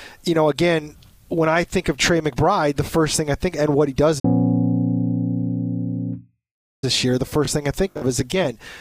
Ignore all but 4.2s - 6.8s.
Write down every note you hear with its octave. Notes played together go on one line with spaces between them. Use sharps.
A#2 F3 B3 C#4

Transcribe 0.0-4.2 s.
You know, again, when I think of Trey McBride, the first thing I think, and what he does